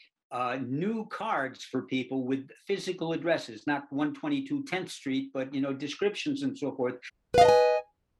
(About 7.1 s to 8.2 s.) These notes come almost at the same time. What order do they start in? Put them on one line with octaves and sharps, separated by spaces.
B4 F5 D#5 A5 G#5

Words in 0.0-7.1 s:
uh, new cards for people with physical addresses, not 122 10th Street, but you know descriptions and so forth